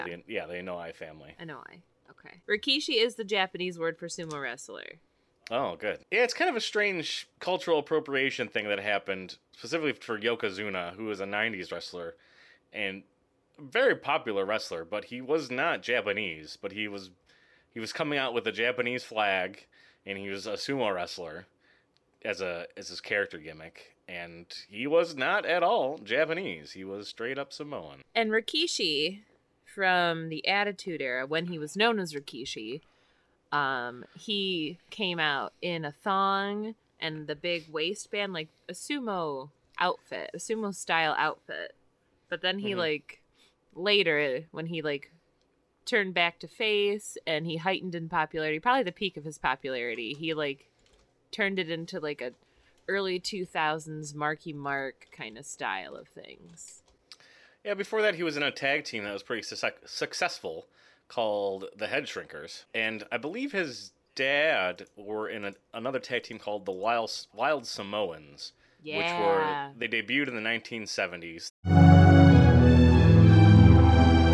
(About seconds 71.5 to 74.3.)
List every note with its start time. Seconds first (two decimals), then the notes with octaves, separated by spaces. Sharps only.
71.62 F#2 C#3 E3 F#5
72.25 E2 B2 G#5
72.56 A5
72.87 G#2 E3 G#5
73.18 G5
73.49 E2 C3 E3
73.81 G5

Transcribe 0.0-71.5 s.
called the, yeah, the Anoa'i family. Anoa'i. Okay. Rikishi is the Japanese word for sumo wrestler. Oh, good. Yeah, it's kind of a strange cultural appropriation thing that happened specifically for Yokozuna, who was a 90s wrestler and very popular wrestler, but he was not Japanese, but he was he was coming out with a Japanese flag and he was a sumo wrestler as a as his character gimmick and he was not at all Japanese. He was straight up Samoan. And Rikishi, from the Attitude Era, when he was known as Rikishi, um, he came out in a thong and the big waistband, like a sumo outfit, a sumo style outfit. But then he Mhm. like later when he like turned back to face and he heightened in popularity, probably the peak of his popularity, he like turned it into like a early 2000s Marky Mark kind of style of things. Yeah, before that, he was in a tag team that was pretty su- successful called the Head Shrinkers. And I believe his dad were in a, another tag team called the Wild, Wild Samoans, Yeah. which were, they debuted in the 1970s.